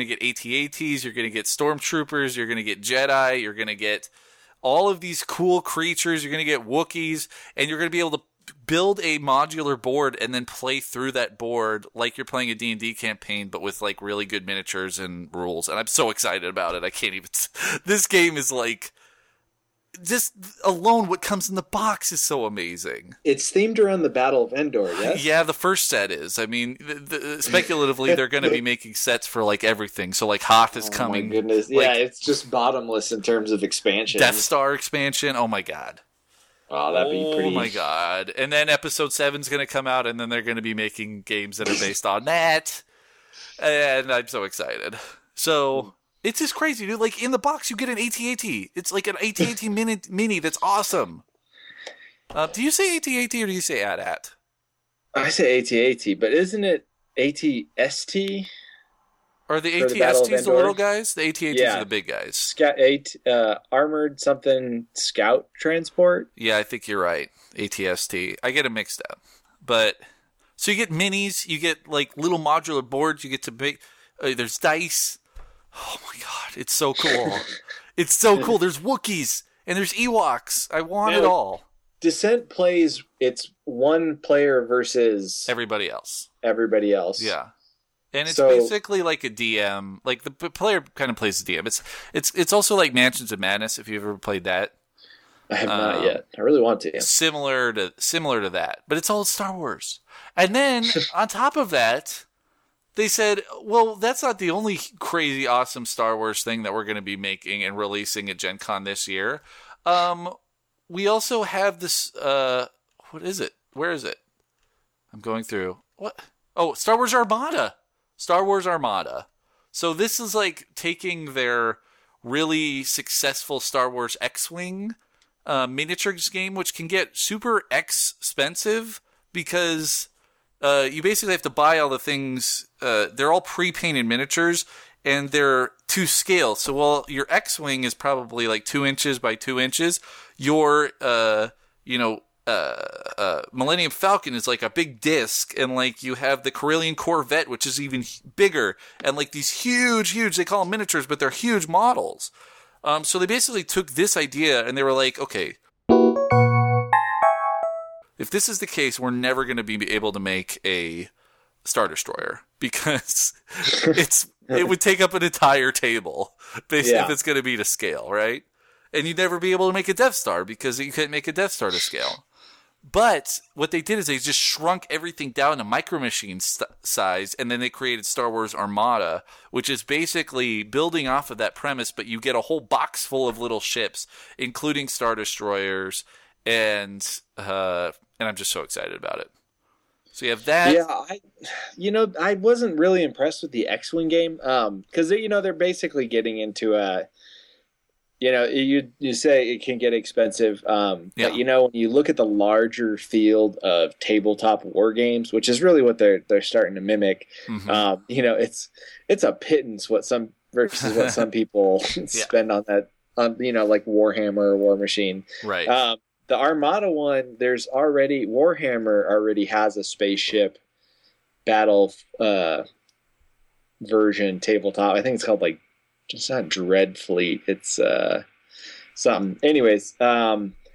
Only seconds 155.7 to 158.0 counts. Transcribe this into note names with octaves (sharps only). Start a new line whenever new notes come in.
A#3 E4 F#4 G4 B4
C#5
A#2 B4 F#5 C#6 C#7
G#5 A5 C6 A#6
E5 G5 G#5 C#6
E5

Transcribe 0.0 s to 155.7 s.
get AT-ATs, you're gonna get stormtroopers, you're gonna get Jedi, you're gonna get all of these cool creatures, you're gonna get Wookiees, and you're gonna be able to build a modular board and then play through that board like you're playing a D&D campaign but with like really good miniatures and rules. And I'm so excited about it. I can't even This game is like just alone what comes in the box is so amazing. it's themed around the Battle of Endor. Yes. Yeah, the first set is. I mean, the, the, speculatively, they're going to be making sets for like everything. So, like, Hoth is Oh coming. my goodness. like, yeah, it's just bottomless in terms of expansion. Death Star expansion. Oh my god. Oh, that'd be oh pretty. Oh my god. And then Episode Seven's going to come out, and then they're going to be making games that are based on that. And I'm so excited. So hmm. It's just crazy, dude. Like in the box, you get an AT-AT. It's like an AT-AT mini, mini that's awesome. Uh, do you say AT-AT or do you say AT-AT? I say AT-AT, but isn't it ATST? Or the the AT-STs the Endor? little guys? The AT-ATs Yeah. are the big guys. Scout eight uh, armored something scout transport. Yeah, I think you're right. ATST. I get it mixed up. But so you get minis, you get like little modular boards, you get to make uh, there's dice. Oh my god, it's so cool. it's so cool. There's Wookiees and there's Ewoks. I want it all. Descent plays it's one player versus Everybody else. everybody else. Yeah. And it's So- basically like a DM. Like the player kind of plays the DM. It's it's it's also like Mansions of Madness if you've ever played that. I have not Um, yet. I really want to. similar to similar to that, but it's all Star Wars. And then on top of that, they said, "Well, that's not the only crazy awesome Star Wars thing that we're going to be making and releasing at Gen Con this year. Um, we also have this. Uh, what is it? Where is it? I'm going through. What? Oh, Star Wars Armada. Star Wars Armada. So this is like taking their really successful Star Wars X-wing uh, miniatures game, which can get super expensive because uh, you basically have to buy all the things. Uh, they're all pre-painted miniatures, and they're to scale. So while your X-wing is probably like two inches by two inches, your uh, you know uh, uh, Millennium Falcon is like a big disc, and like you have the Corellian Corvette, which is even bigger, and like these huge, huge. They call them miniatures, but they're huge models. Um, so they basically took this idea and they were like, okay,